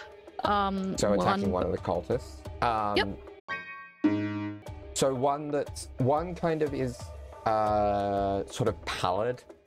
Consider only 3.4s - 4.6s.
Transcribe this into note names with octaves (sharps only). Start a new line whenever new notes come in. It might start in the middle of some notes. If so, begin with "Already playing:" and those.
C#6 G6 A#6 C#7 D#7
G#2